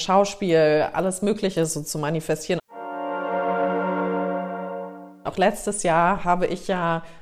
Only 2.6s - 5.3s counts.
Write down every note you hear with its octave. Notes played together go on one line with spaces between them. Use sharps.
F#3 D4 A#4 C5 C#5 F5